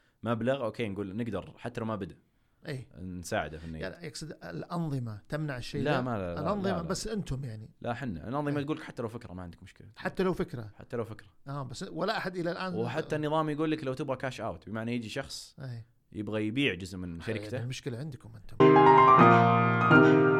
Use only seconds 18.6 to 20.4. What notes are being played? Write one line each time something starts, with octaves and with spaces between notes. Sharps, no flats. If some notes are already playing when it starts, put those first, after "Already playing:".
Already playing: C3 D#3 C6
G#5
A#5
C6
D6
A#2 F3 D#6
D#6
C3 D#3 F6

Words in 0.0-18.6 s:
مبلغ أوكي نقول نقدر حتى لو ما بدأ اي نساعده في النية يعني يقصد الأنظمة تمنع الشيء لا؟ ما لا لا الأنظمة لا لا. بس أنتم يعني لا إحنا الأنظمة إيه. تقول لك حتى لو فكرة ما عندك مشكلة حتى لو فكرة حتى لو فكرة آه بس ولا أحد إلى الآن وحتى النظام يقول لك لو تبغى cash out بمعنى يجي شخص اي يبغى يبيع جزء من يعني شركته. المشكلة عندكم أنتم.